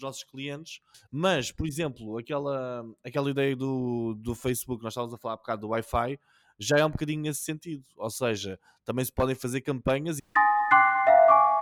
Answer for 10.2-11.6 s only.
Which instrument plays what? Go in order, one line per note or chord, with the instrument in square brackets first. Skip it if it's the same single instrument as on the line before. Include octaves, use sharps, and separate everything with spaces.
[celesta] G#5 C6 D#6 A6 A#6
G5 C6 D6 F#6 C7
E5 F5 A#5
G#5 C#6 D6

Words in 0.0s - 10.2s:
nossos clientes, mas, por exemplo, aquela, aquela ideia do, do Facebook, nós estávamos a falar há bocado do Wi-Fi, já é um bocadinho nesse sentido. Ou seja, também se podem fazer campanhas